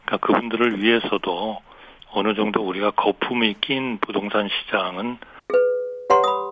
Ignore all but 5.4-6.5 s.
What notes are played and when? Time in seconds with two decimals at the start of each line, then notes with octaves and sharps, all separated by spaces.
5.50 G#4 B4
6.10 G4 B4 C#5 F#5 A#5 C6
6.24 B5 D#6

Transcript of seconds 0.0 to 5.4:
그러니까 그분들을 위해서도 어느 정도 우리가 거품이 낀 부동산 시장은